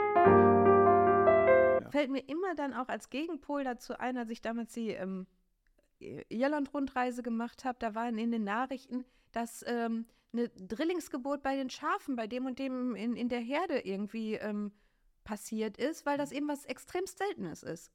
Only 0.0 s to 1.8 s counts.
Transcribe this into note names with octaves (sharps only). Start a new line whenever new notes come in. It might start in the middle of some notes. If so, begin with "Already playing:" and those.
Already playing: G#4
F4
G2 F3 A#3 G4
G4
F4
G4
E5
C5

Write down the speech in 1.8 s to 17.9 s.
Ja. fällt mir immer dann auch als Gegenpol dazu ein, als ich damals die ähm, Irland-Rundreise gemacht habe, da waren in den Nachrichten, dass ähm, eine Drillingsgeburt bei den Schafen, bei dem und dem in, in der Herde irgendwie ähm, passiert ist, weil das eben was extremst Seltenes ist.